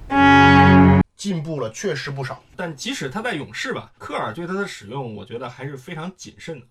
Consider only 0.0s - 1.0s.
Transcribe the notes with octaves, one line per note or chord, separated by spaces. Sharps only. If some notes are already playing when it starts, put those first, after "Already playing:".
F#2 C#3 F#3 C#4